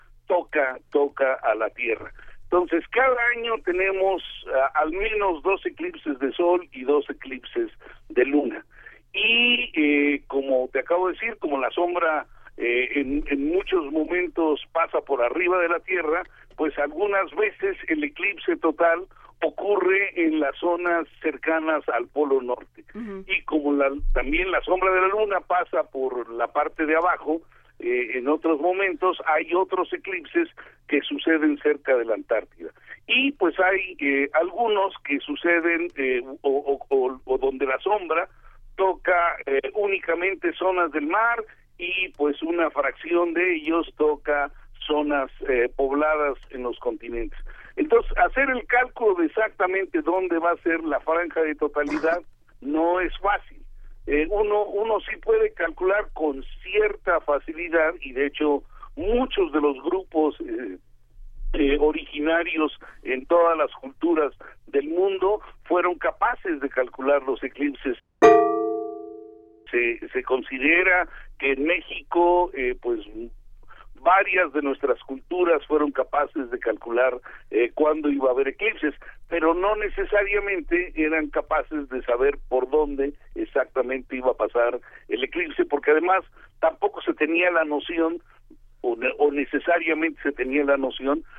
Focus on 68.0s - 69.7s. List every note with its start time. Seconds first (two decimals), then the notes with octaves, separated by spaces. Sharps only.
68.22 E4 G#4 A4 F5 A5 D6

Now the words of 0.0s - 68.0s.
toca toca a la Tierra. Entonces cada año tenemos al menos dos eclipses de Sol y dos eclipses de Luna y eh, como te acabo de decir como la sombra eh, en, en muchos momentos pasa por arriba de la Tierra pues algunas veces el eclipse total ocurre en las zonas cercanas al polo norte. Y como la, también la sombra de la luna pasa por la parte de abajo eh, en otros momentos hay otros eclipses que suceden cerca de la Antártida. Y pues hay eh, algunos que suceden eh, o, o, o, donde la sombra toca únicamente zonas del mar y pues una fracción de ellos toca zonas pobladas en los continentes entonces, hacer el cálculo de exactamente dónde va a ser la franja de totalidad no es fácil. Eh, uno, uno sí puede calcular con cierta facilidad y de hecho muchos de los grupos eh, eh, originarios en todas las culturas del mundo fueron capaces de calcular los eclipses.